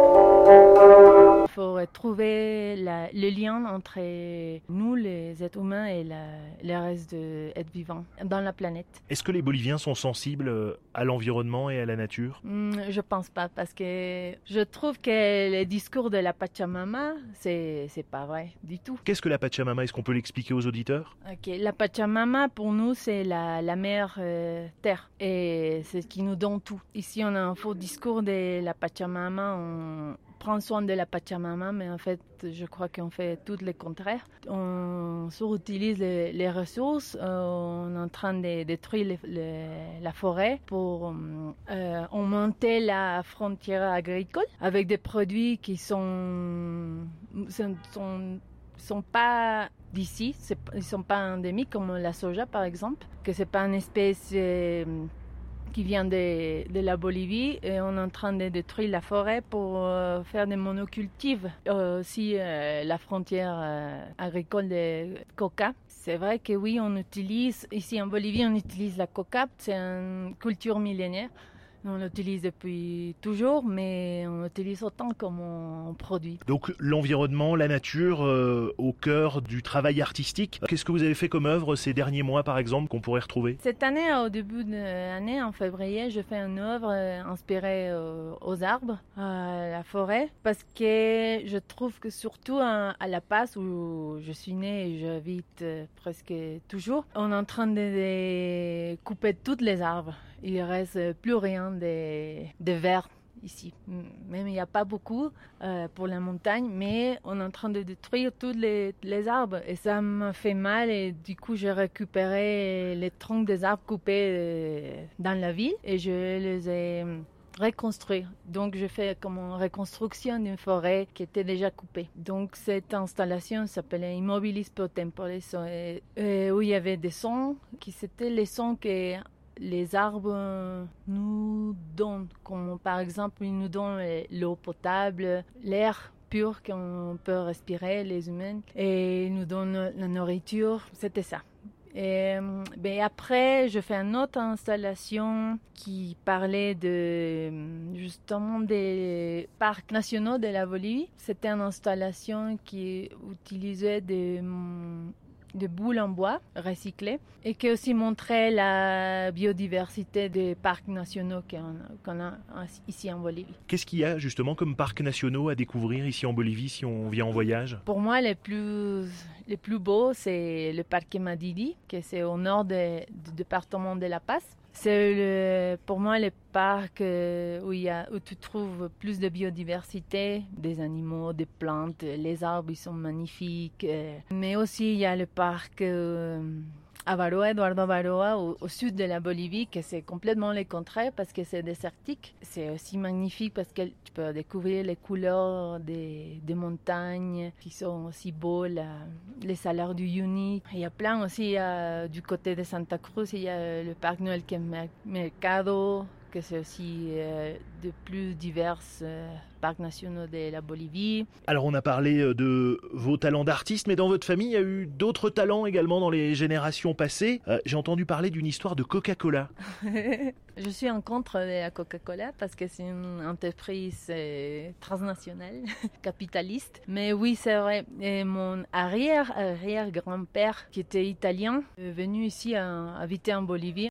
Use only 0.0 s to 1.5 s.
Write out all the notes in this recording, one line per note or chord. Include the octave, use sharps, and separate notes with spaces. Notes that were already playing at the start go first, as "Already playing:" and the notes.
Already playing: D4 F4 A4 C#5
G3
G3
G3
E4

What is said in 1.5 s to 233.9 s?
faut trouver le lien entre nous, les êtres humains, et le reste de êtres vivants dans la planète. Est-ce que les Boliviens sont sensibles euh, à l'environnement et à la nature? Hmm, Je pense pas, parce que je trouve que le discours de la Pachamama, c'est c'est pas vrai du tout. Qu'est-ce que la Pachamama? Est-ce qu'on peut l'expliquer aux auditeurs? Ok, la Pachamama pour nous c'est la la mère euh, terre et c'est ce qui nous donne tout. Ici on a un faux discours la Pachamama, on prend soin de la Pachamama, mais en fait, je crois qu'on fait tout le contraire. On surutilise les, les ressources, euh, on est en train de détruire la forêt pour euh, augmenter la frontière agricole avec des produits qui sont, sont, sont pas d'ici, ils sont pas endémiques comme la soja par exemple, que c'est pas une espèce euh, qui vient de, de, la Bolivie et on est en train de détruire la forêt pour euh, faire des monocultifs. Euh, aussi euh, la frontière agricole de coca. C'est vrai que oui, on utilise, ici en Bolivie, on utilise la coca, c'est une culture millénaire. On l'utilise depuis toujours, mais on l'utilise autant comme on, produit. Donc l'environnement, la nature, euh, au cœur du travail artistique. Qu'est-ce que vous avez fait comme œuvre ces derniers mois, par exemple, qu'on pourrait retrouver? Cette année, au début de l'année, en février, je fais une œuvre euh, inspirée euh, aux arbres, à la forêt, parce que je trouve que surtout à, La Paz, où je suis née et j'habite presque toujours, on est en train de, de couper toutes les arbres. Il reste plus rien de, de verre ici. Même il n'y a pas beaucoup euh, pour la montagne, mais on est en train de détruire tous les, les arbres et ça me fait mal et du coup j'ai récupéré les troncs des arbres coupés euh, dans la ville et je les ai reconstruits. Donc je fais comme une reconstruction d'une forêt qui était déjà coupée. Donc cette installation s'appelait Immobilis Pro Tempore euh, où il y avait des sons qui c'était les sons que les arbres nous donnent, comme par exemple ils nous donnent l'eau potable, l'air pur qu'on peut respirer les humains et ils nous donnent la nourriture, c'était ça. Et ben après, je fais une autre installation qui parlait de justement des parcs nationaux de la Bolivie. C'était une installation qui utilisait des de boules en bois recyclées et qui aussi montrait la biodiversité des parcs nationaux qu'on a ici en Bolivie. Qu'est-ce qu'il y a justement comme parcs nationaux à découvrir ici en Bolivie si on vient en voyage? Pour moi, les plus, les plus beaux, c'est le parc Madidi, qui c'est au nord du département de La Paz. C'est pour moi le parc euh, où, il y a, où tu trouves plus de biodiversité, des animaux, des plantes, les arbres ils sont magnifiques. Euh. Mais aussi il y a le parc euh, Avaroa, Eduardo Avaroa, au, sud de la Bolivie, que c'est complètement le contraire parce que c'est désertique. C'est aussi magnifique parce que tu peux découvrir les couleurs des, montagnes qui sont aussi beaux, les salaires du Yuni. Il y a plein aussi euh, du côté de Santa Cruz, il y a le parc Noël Mercado, que c'est aussi euh, de plus divers euh, parcs nationaux de la Bolivie. Alors on a parlé euh, de vos talents d'artiste, mais dans votre famille, il y a eu d'autres talents également dans les générations passées. J'ai entendu parler d'une histoire de Coca-Cola. Je suis en contre de la Coca-Cola parce que c'est une entreprise transnationale, capitaliste. Mais oui, c'est vrai. Et mon arrière, arrière grand-père, qui était italien, est venu ici à habiter en Bolivie.